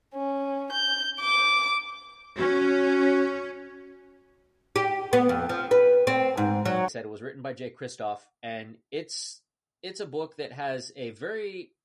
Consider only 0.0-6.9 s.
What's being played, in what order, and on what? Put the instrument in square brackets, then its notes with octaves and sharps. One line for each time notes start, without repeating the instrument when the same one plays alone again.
[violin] C#4
G6
D6
[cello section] C#4 [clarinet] F#4
[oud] G4
B3
F2
F3
B4
C4
G#2
F#3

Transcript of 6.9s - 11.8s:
said, it was written by Jay Kristoff, and it's it's a book that has a very